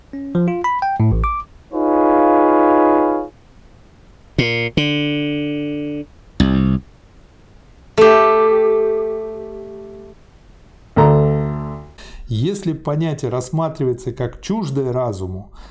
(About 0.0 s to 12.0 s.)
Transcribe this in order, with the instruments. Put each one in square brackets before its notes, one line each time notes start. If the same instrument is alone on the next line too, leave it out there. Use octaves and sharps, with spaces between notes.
[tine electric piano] C#4
F3
F4
B5
G5
A2
A1
D6
[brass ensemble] D#4 F4 G#4 B4 C#5 F5
[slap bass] A#2
D3
C2
[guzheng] A3 G4
[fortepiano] D2 A4 A#5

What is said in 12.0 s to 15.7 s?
Если понятие рассматривается как чуждое разуму,